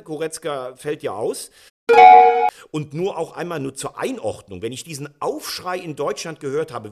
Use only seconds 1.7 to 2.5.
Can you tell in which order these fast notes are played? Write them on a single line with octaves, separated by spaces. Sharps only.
A#4 G#5 F#5